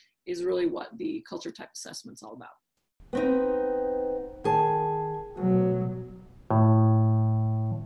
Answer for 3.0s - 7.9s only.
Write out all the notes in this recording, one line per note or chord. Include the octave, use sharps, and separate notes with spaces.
B3 C4 D#4
D#3 G#4 A5
D2 B2 F#3
A2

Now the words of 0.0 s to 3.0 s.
is really what the culture type assessment's all about.